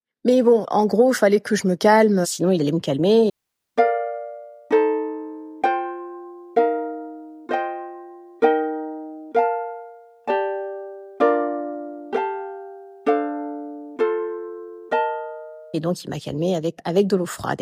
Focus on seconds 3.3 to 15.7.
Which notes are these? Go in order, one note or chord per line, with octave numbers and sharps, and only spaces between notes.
A#4 D5 F5
D#4 A4 C5
F4 C5 G5
D#4 A#4 F5
F4 C5 D#5 G5
D#4 A#4 D#5 G5
A#4 F5 A5
G4 D5 A5
D4 F4 A#4 D5
G4 A#4 F5 A5
D4 A4 C5 F5
F4 A4 C5
A#4 D#5 A5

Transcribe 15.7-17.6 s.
et donc il m'a calmé avec avec de l'eau froide.